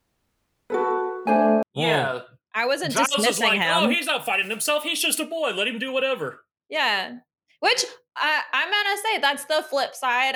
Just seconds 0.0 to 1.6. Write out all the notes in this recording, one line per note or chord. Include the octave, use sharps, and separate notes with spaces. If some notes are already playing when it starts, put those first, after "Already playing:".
F#4 A4 B4
A3 D4 C5 G#5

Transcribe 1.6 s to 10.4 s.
yeah, I wasn't Giles is dismissing like, him. oh, he's not fighting himself. He's just a boy. Let him do whatever. Yeah. Which uh, I'm going to say that's the flip side.